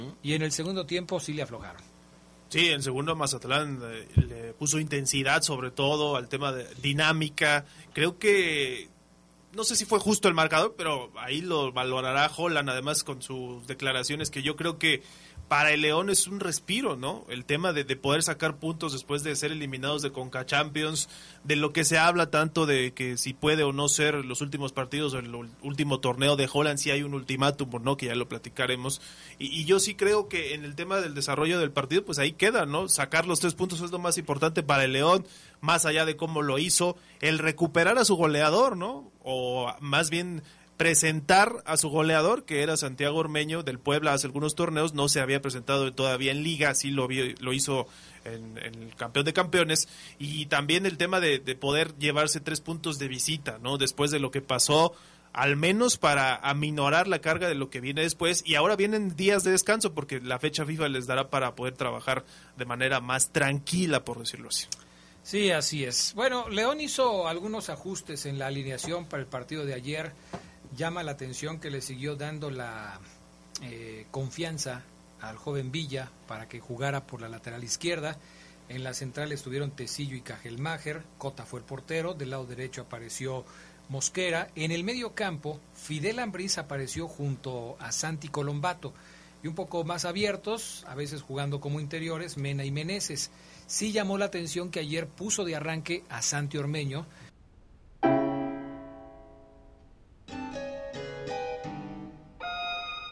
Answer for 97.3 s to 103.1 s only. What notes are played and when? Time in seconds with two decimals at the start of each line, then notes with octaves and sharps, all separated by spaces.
98.03 C#3 E4 G5
100.28 D#2 G#2 C4 D4 A5
100.51 C#5 D#5 G#5
100.93 A#2 C#3 C#4 G#4 B4
101.27 B4 D5 D#5 F5 G5 G#5
101.64 B2 D3 D#3 G3
102.43 F5 D#6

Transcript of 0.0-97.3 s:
y en el segundo tiempo sí le aflojaron. Sí, en segundo Mazatlán eh, le puso intensidad sobre todo al tema de dinámica. Creo que no sé si fue justo el marcador, pero ahí lo valorará Holland además con sus declaraciones que yo creo que para el León es un respiro, ¿no? El tema de, poder sacar puntos después de ser eliminados de Conca Champions, de lo que se habla tanto de que si puede o no ser los últimos partidos o el último torneo de Holland, si hay un ultimátum o no, que ya lo platicaremos. Y, yo sí creo que en el tema del desarrollo del partido, pues ahí queda, ¿no? Sacar los tres puntos es lo más importante para el León, más allá de cómo lo hizo, el recuperar a su goleador, ¿no? O más bien presentar a su goleador, que era Santiago Ormeño del Puebla hace algunos torneos, no se había presentado todavía en liga, sí lo, lo hizo en, el campeón de campeones, y también el tema de, poder llevarse tres puntos de visita, ¿no? Después de lo que pasó al menos para aminorar la carga de lo que viene después y ahora vienen días de descanso porque la fecha FIFA les dará para poder trabajar de manera más tranquila, por decirlo así. Sí, así es. Bueno, León hizo algunos ajustes en la alineación para el partido de ayer llama la atención que le siguió dando la eh, confianza al joven Villa para que jugara por la lateral izquierda. En la central estuvieron Tecillo y Cajelmacher, Cota fue el portero, del lado derecho apareció Mosquera. En el medio campo, Fidel Ambriz apareció junto a Santi Colombato. Y un poco más abiertos, a veces jugando como interiores, Mena y Meneses. Sí llamó la atención que ayer puso de arranque a Santi Ormeño,